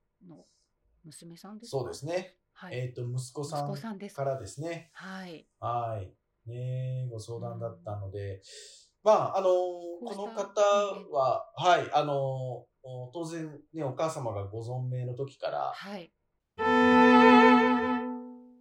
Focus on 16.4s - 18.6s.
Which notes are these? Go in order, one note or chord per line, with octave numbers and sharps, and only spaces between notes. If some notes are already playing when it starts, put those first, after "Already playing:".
B3 A4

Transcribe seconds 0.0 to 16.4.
の娘さんですか？そうですね、はい、えっ、と息子さ息子んからですね。はい。はい。ねご相談だったので、まああのうしたこの方ははいあのお当然ねお母様がご存命の時からはい。